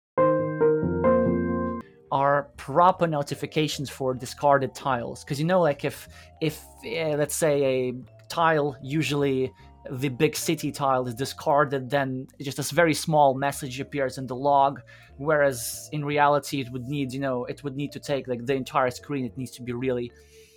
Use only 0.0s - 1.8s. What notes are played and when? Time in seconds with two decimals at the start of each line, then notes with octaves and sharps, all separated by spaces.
0.18 D#3 C5
0.39 D#3
0.61 D#3 A#4
0.83 F2
1.04 A#3 C5
1.26 F2
1.47 A#3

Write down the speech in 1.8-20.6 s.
are proper notifications for discarded tiles. Because you know, like if if uh, let's say a tile usually the big city tile is discarded, then just a very small message appears in the log. Whereas in reality, it would need, you know, it would need to take like the entire screen. It needs to be really